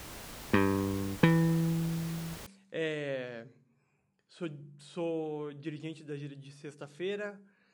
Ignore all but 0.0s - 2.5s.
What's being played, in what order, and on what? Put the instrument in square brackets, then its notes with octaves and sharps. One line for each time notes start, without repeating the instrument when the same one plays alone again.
[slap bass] G2
E3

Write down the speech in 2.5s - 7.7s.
É, Sou, sou dirigente da gira de sexta-feira